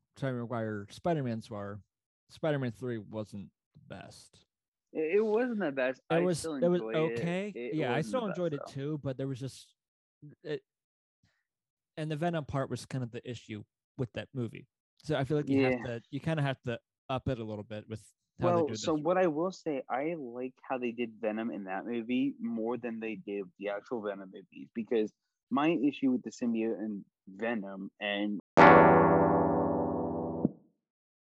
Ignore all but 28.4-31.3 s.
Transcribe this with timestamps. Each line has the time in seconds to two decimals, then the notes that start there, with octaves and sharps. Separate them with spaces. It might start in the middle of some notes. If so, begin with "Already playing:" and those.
28.57 E2 G2 F#3 C#4 D4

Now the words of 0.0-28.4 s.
Tobey Maguire Spider-Man's were, Spider-Man Three wasn't the best. it, it wasn't the best. It I was still it was okay. It yeah, I still the best, enjoyed it too, but there was just it, and the Venom part was kind of the issue with that movie. So I feel like you Yeah. have to you kind of have to up it a little bit with well, so what I will say, I like how they did Venom in that movie more than they did the actual Venom movies because my issue with the symbiote and Venom and